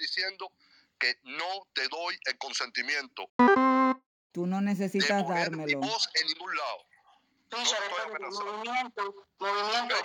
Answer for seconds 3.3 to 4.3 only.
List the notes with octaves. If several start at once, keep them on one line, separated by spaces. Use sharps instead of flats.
B3
G4
C4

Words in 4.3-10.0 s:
Tú no necesitas dármelo. voz en ningún lado. Espérate, movimiento, movimiento,